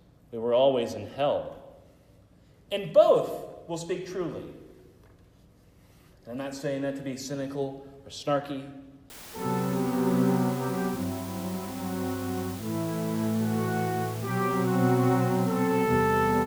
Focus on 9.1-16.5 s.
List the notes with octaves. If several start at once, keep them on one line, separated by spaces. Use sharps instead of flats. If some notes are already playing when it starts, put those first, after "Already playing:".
C3 F#3 B3 A4
G4
G4
G2 F#3 C4 E4
F#4
A2 E3 A3 E4
F#4
B2 F#3 C4 G4
F#4
A4
E2 C3 G3 B3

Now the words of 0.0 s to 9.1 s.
we were always in hell. And both will speak truly. I'm not saying that to be cynical or snarky.